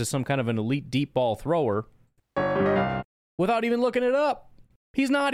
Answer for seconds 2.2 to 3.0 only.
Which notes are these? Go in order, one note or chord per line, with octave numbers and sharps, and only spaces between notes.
G1 C#5
G2 G3
D#5
C2 F5